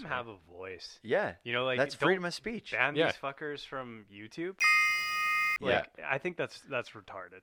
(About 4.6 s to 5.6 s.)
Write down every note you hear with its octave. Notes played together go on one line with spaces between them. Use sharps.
D#6 A#6 C7 D#7